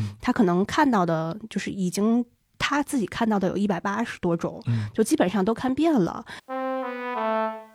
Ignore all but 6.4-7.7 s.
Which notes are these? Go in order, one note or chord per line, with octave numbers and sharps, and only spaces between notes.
C4
B3
A3